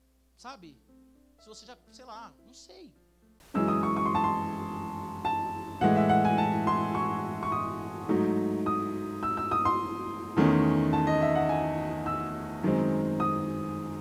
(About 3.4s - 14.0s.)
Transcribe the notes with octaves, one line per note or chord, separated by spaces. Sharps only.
F#2 E3 G#3 C#4 E6
D#6
C#6
C#6
C6
A5
C6
A5
A2 E3 G#3 F#5
E5
F#5
G#5
A5
C6
C#6
C#6
D#6
G#2 F#3 A3 D#4
D#6
E6
E6
D#6
C6
E2 D#3 A3 C#4
A5
D#5
E5
F#5
G#5
E6
F#2 D#3 G#3 C4
D#6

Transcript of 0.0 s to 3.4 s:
sabe? Se você já, sei lá, não sei.